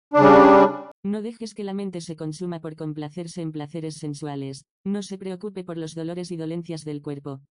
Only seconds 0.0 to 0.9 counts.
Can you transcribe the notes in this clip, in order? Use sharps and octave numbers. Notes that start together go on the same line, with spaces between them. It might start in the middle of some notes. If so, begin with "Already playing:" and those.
C#3 G3 D4